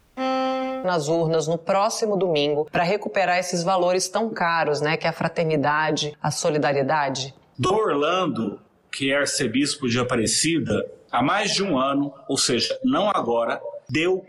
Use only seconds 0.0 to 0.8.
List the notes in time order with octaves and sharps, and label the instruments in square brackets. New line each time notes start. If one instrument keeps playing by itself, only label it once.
[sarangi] C4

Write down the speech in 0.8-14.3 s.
nas urnas no próximo domingo para recuperar esses valores tão caros, né, que é a fraternidade, a solidariedade? Do Orlando, que é arcebispo de Aparecida, há mais de um ano, ou seja, não agora, deu